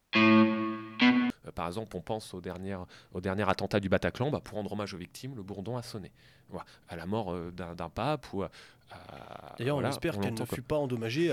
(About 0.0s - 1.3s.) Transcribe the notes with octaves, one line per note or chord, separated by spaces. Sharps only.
A2
B2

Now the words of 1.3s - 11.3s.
Euh, par exemple, on pense au dernier, au dernier attentat du Bataclan, bah, pour rendre hommage aux victimes, le bourdon a sonné. Voilà. À la mort euh, d'un pape ou à- D'ailleurs, voilà, on espère qu'elle ne fut pas endommagée.